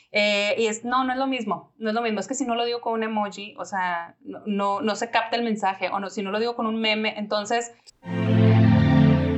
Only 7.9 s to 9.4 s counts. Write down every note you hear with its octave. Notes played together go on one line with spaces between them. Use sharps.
A2 F3 A3 C4 G5 A#5
F2 D3 A3 C4 A#5 D6